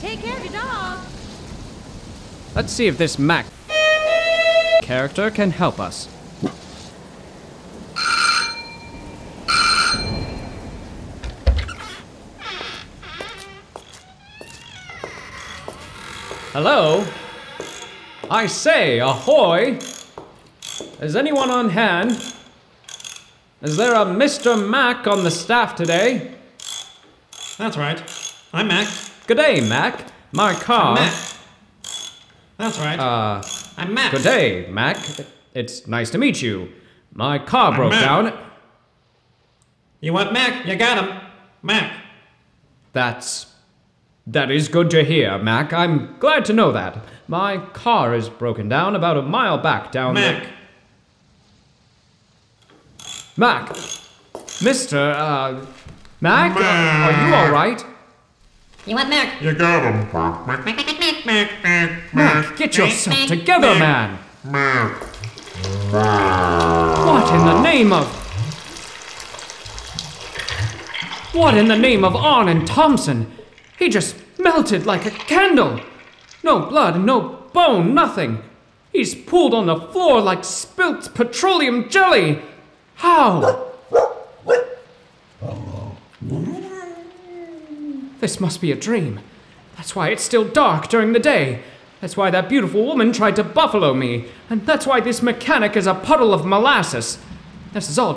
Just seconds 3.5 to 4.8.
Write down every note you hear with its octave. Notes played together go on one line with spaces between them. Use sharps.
D#5
E5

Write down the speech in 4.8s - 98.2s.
character can help us. Hello? I say, ahoy! Is anyone on hand? Is there a Mr. Mac on the staff today? That's right. I'm Mac. Good day, Mac. My car. Mac. That's right. Uh, I'm Mac. Good day, Mac. It's nice to meet you. My car broke Mac. down. You want Mac? You got him. Mac. That's. That is good to hear, Mac. I'm glad to know that. My car is broken down about a mile back down Mac. the. Mac! Mr. Uh. Mac? Mac. Are you alright? You want Mac? You got him. Mac, Mac, Mac, Mac, Mac, Mac, Mac, get yourself together, man! Mac. What in the name of. What in the name of Arn and Thompson? He just melted like a candle. No blood, no bone, nothing. He's pooled on the floor like spilt petroleum jelly. How? This must be a dream. That's why it's still dark during the day. That's why that beautiful woman tried to buffalo me. And that's why this mechanic is a puddle of molasses. This is all